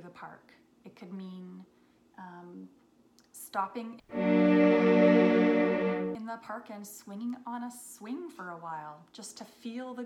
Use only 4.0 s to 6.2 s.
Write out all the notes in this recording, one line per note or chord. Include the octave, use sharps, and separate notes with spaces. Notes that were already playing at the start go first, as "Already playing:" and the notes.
F#3 A#3 D4